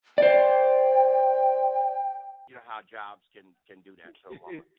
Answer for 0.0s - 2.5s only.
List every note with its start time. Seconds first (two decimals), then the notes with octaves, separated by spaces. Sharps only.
0.18 C5 D5 G5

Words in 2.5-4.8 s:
You know how jobs can can do that to a woman.